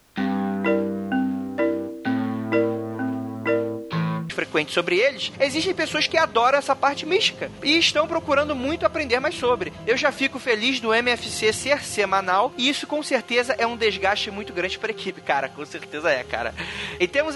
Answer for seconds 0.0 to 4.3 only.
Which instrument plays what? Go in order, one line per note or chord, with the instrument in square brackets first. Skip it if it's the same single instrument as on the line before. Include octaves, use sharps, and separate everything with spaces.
[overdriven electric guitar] G2 [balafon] C4
[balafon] E4 A#4 D5
C4
E4 A#4 D5
[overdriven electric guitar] A2 [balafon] C4
[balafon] E4 A#4 D5
C4
E4 A#4 D5
[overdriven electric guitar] A2 [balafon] E3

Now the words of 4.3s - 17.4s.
frequentes sobre eles, existem pessoas que adoram essa parte mística e estão procurando muito aprender mais sobre. Eu já fico feliz do MFC ser semanal e isso com certeza é um desgaste muito grande para a equipe, cara. Com certeza é, cara. E temos